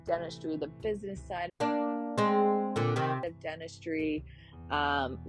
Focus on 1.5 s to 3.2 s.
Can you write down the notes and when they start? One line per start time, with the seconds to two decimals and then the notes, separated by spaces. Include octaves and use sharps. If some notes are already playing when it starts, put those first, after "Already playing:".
1.60 A#3 D4
2.18 G#3 C4
2.76 A#2 D3
2.96 C3 D#3